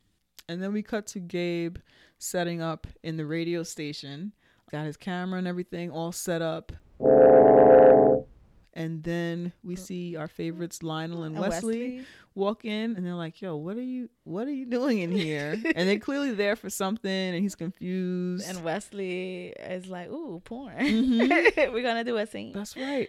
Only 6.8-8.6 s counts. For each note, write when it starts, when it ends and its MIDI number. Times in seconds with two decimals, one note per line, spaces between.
7.02 8.13 38
7.02 8.13 44
7.02 8.13 48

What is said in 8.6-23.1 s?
And then we see our favorites Lionel and, And Wesley, Wesley. walk in and they're like, Yo, what are you what are you doing in here? and they're clearly there for something and he's confused. And Wesley is like, ooh, porn. Mhm. We're gonna do a scene. That's right.